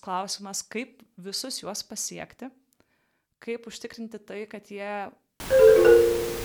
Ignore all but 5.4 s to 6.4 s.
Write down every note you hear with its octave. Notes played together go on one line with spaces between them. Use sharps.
C5
A4
B4
F4
A#4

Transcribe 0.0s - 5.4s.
klausimas, kaip visus juos pasiekti, kaip užtikrinti tai, kad jie